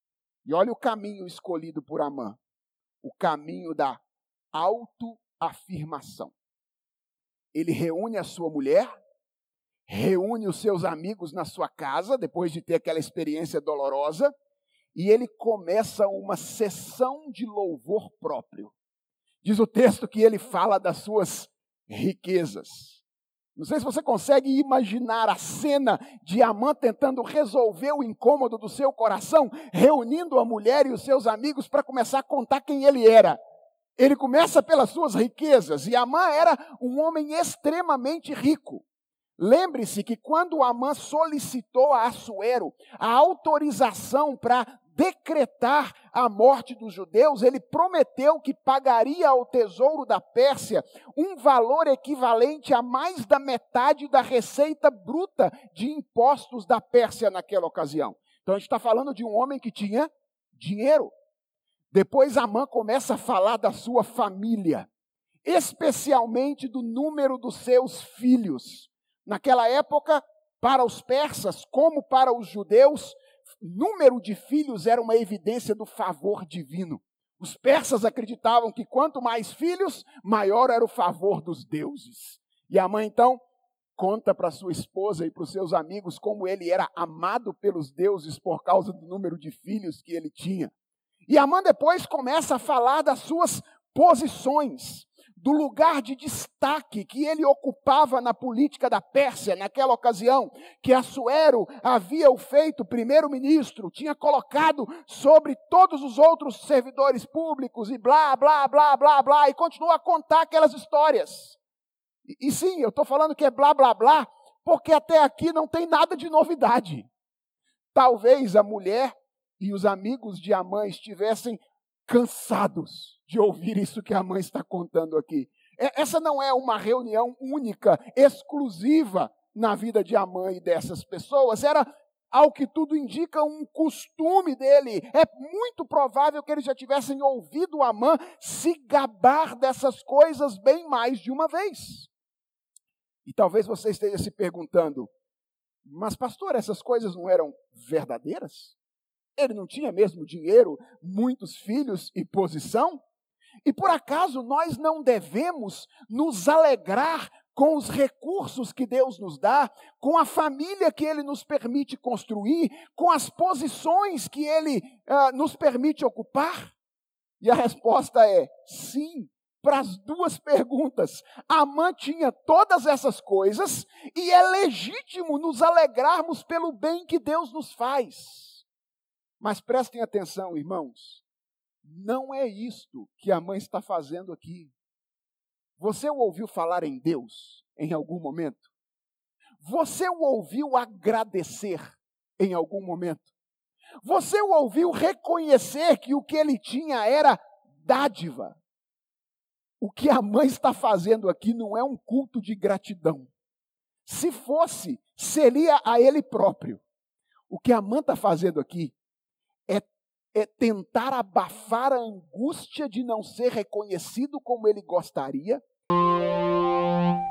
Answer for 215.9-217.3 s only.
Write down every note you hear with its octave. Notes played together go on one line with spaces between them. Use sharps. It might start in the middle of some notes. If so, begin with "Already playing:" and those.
Already playing: F3 C6
G4
D5
C6
G5
G5
G5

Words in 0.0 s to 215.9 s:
E olha o caminho escolhido por Amã o caminho da autoafirmação. Ele reúne a sua mulher, reúne os seus amigos na sua casa, depois de ter aquela experiência dolorosa, e ele começa uma sessão de louvor próprio. Diz o texto que ele fala das suas riquezas. Não sei se você consegue imaginar a cena de Amã tentando resolver o incômodo do seu coração, reunindo a mulher e os seus amigos para começar a contar quem ele era. Ele começa pelas suas riquezas, e Amã era um homem extremamente rico. Lembre-se que quando Amã solicitou a Assuero a autorização para decretar a morte dos judeus, ele prometeu que pagaria ao tesouro da Pérsia um valor equivalente a mais da metade da receita bruta de impostos da Pérsia naquela ocasião. Então a gente está falando de um homem que tinha dinheiro. Depois Amã começa a falar da sua família, especialmente do número dos seus filhos. Naquela época, para os persas, como para os judeus, número de filhos era uma evidência do favor divino. Os persas acreditavam que quanto mais filhos, maior era o favor dos deuses. E a mãe então conta para sua esposa e para os seus amigos como ele era amado pelos deuses por causa do número de filhos que ele tinha. E a mãe depois começa a falar das suas posições do lugar de destaque que ele ocupava na política da Pérsia naquela ocasião, que Assuero havia o feito primeiro-ministro, tinha colocado sobre todos os outros servidores públicos e blá, blá, blá, blá, blá, e continua a contar aquelas histórias. E, e sim, eu estou falando que é blá, blá, blá, porque até aqui não tem nada de novidade. Talvez a mulher e os amigos de Amã estivessem cansados de ouvir isso que a mãe está contando aqui. É, essa não é uma reunião única, exclusiva na vida de Amã e dessas pessoas. Era, ao que tudo indica, um costume dele. É muito provável que eles já tivessem ouvido Amã se gabar dessas coisas bem mais de uma vez. E talvez você esteja se perguntando, mas pastor, essas coisas não eram verdadeiras? Ele não tinha mesmo dinheiro, muitos filhos e posição? E por acaso nós não devemos nos alegrar com os recursos que Deus nos dá, com a família que Ele nos permite construir, com as posições que Ele uh, nos permite ocupar? E a resposta é sim, para as duas perguntas. Amã tinha todas essas coisas e é legítimo nos alegrarmos pelo bem que Deus nos faz. Mas prestem atenção, irmãos. Não é isto que a mãe está fazendo aqui. Você ouviu falar em Deus em algum momento? Você o ouviu agradecer em algum momento? Você o ouviu reconhecer que o que ele tinha era dádiva? O que a mãe está fazendo aqui não é um culto de gratidão. Se fosse, seria a ele próprio. O que a mãe está fazendo aqui é tentar abafar a angústia de não ser reconhecido como ele gostaria,